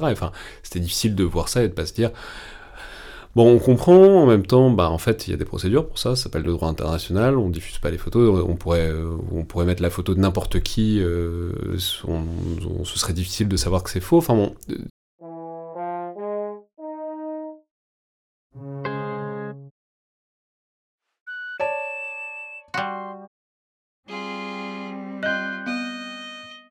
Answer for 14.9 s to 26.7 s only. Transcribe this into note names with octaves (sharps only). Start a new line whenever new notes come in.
E3
F3
G#3
D#4
C#3
G#3 G#4 C5
F#6
C#5 D5 A5 E7
G3 F#4 C6
G3 C4 F4 G#4
F4 D#5 F#6 G6
B3 D#5